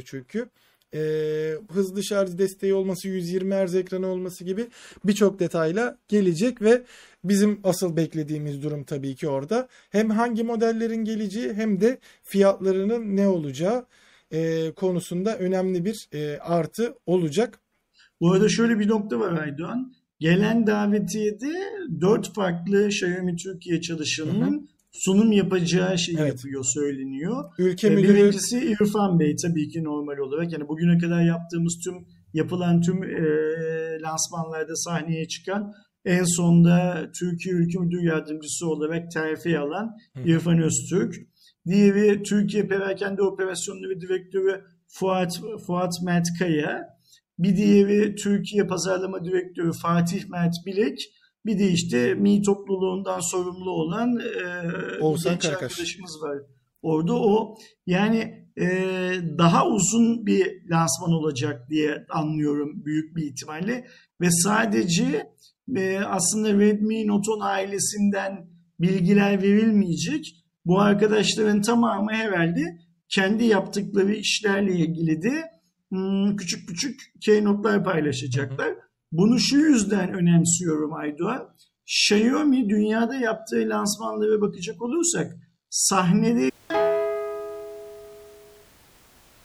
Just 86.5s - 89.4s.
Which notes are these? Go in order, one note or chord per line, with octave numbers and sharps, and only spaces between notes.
E4 G#4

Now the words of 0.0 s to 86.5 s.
çünkü e, hızlı şarj desteği olması, 120 Hz ekranı olması gibi birçok detayla gelecek ve bizim asıl beklediğimiz durum tabii ki orada. Hem hangi modellerin geleceği hem de fiyatlarının ne olacağı e, konusunda önemli bir e, artı olacak. Bu arada şöyle bir nokta var Aydoğan. Gelen davetiyede dört farklı Xiaomi Türkiye çalışanının sunum yapacağı şey evet. yapıyor söyleniyor. Ülke ee, müdürü... Birincisi İrfan Bey tabii ki normal olarak. Yani bugüne kadar yaptığımız tüm yapılan tüm e, lansmanlarda sahneye çıkan en sonda Türkiye Ülke Müdür Yardımcısı olarak terfi alan İrfan Öztürk. Diğeri Türkiye Perakende Operasyonları Direktörü Fuat, Fuat Mert Kaya, bir diğeri Türkiye Pazarlama Direktörü Fatih Mert Bilek, bir de işte Mi topluluğundan sorumlu olan e, Oğuzhan genç Karakaş. arkadaşımız var. Orada o yani e, daha uzun bir lansman olacak diye anlıyorum büyük bir ihtimalle. Ve sadece e, aslında Redmi Note ailesinden bilgiler verilmeyecek. Bu arkadaşların tamamı herhalde kendi yaptıkları işlerle ilgili de hmm, küçük küçük keynote'lar paylaşacaklar. Bunu şu yüzden önemsiyorum Aydoğan. Xiaomi dünyada yaptığı lansmanlara bakacak olursak sahnede